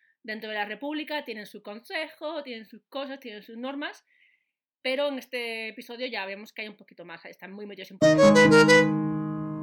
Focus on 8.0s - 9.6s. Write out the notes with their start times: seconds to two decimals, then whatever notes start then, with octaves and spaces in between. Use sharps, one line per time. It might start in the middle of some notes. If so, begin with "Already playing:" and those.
8.01 D#3 D#5
8.17 C#5
8.23 G#3
8.34 B4
8.45 D#3
8.50 A#4
8.68 B4